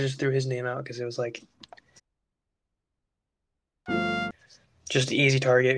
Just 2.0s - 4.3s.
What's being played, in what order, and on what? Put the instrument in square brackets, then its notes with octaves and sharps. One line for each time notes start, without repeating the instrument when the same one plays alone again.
[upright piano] G1 F3 A3 [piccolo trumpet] F5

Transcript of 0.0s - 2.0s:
of just threw his name out because it was like